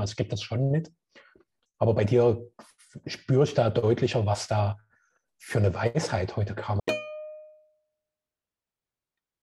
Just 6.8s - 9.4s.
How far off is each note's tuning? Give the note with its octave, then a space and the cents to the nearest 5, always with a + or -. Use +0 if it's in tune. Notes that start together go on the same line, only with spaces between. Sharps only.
D#5 -25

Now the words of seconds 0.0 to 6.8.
Also ich gebe das schon mit. Aber bei dir spüre ich da deutlicher, was da für eine Weisheit heute kam.